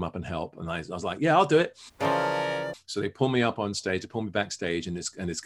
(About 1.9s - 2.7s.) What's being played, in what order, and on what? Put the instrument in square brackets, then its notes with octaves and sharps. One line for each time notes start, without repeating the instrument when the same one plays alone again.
[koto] C#3 E3 F3 [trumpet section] C#4 A#4 [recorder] D5 [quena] A5